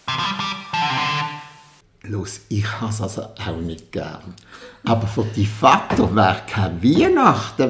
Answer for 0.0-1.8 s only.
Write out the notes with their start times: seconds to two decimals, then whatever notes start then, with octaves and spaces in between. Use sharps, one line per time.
0.08 C3
0.19 F3
0.24 G3
0.40 G3
0.74 F3
0.82 D3
0.90 C3
0.97 D3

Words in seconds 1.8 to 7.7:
los, ich habe es also auch nicht gern. Aber für die Vater wäre kein Weihnachten,